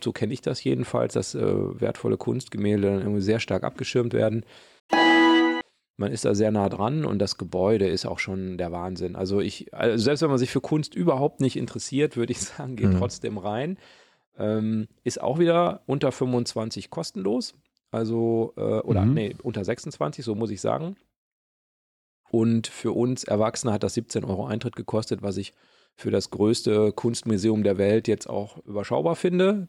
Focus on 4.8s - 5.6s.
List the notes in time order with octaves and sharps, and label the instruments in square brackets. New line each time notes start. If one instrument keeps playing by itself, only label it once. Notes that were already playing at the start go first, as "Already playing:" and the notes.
[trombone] B3 [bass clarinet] E4 [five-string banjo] G#5 [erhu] B5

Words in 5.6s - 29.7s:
Man ist da sehr nah dran und das Gebäude ist auch schon der Wahnsinn. Also ich, also selbst wenn man sich für Kunst überhaupt nicht interessiert, würde ich sagen, geht mhm. trotzdem rein. Ähm, ist auch wieder unter 25 kostenlos. Also, äh, oder mhm. nee, unter 26, so muss ich sagen. Und für uns Erwachsene hat das 17 Euro Eintritt gekostet, was ich für das größte Kunstmuseum der Welt jetzt auch überschaubar finde.